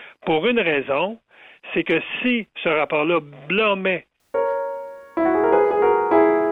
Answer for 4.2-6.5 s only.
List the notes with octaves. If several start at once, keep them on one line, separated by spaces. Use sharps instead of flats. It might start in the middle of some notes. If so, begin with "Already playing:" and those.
A#4 C#5
E4
F#4
G#4
A#4
G#4 B4
G#4
F#4 A#4
E4 G#4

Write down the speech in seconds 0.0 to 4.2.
pour une raison, c'est que si ce rapport-là blâmait